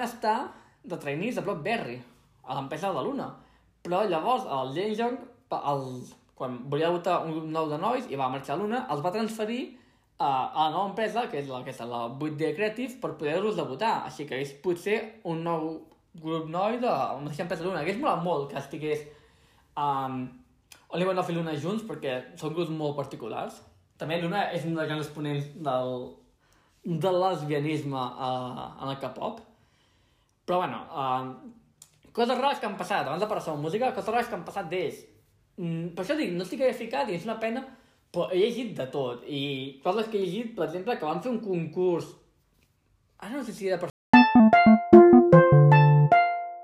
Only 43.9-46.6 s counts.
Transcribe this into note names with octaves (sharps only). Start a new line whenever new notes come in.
B3 A5
B3
A3
F5
A3
A3 F4
B3
E3 C5
D3
A5
F5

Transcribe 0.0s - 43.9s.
estar de trainees a Blackberry, a l'empresa de la Luna. Però llavors el Jane Young, el, quan volia votar un nou de nois i va marxar a Luna, els va transferir uh, a la nova empresa, que és la, que és la 8D Creative, per poder-los debutar. Així que és potser un nou grup noi de la mateixa empresa Luna. Hagués molat molt que estigués um, Oliver Love i Luna junts perquè són grups molt particulars. També Luna és un dels grans exponents del, del lesbianisme uh, en el K-pop. Però bueno, uh, coses rares que han passat, abans de passar la música, coses rares que han passat d'ells. Mm, per això dic, no estic ficat i és una pena, però he llegit de tot. I coses que he llegit, per exemple, que van fer un concurs, ara no sé si era per